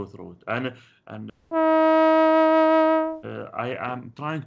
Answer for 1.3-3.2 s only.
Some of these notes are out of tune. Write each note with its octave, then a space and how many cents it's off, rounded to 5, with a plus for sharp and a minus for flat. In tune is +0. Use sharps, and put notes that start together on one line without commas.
D#4 +40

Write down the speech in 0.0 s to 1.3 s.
through it, and and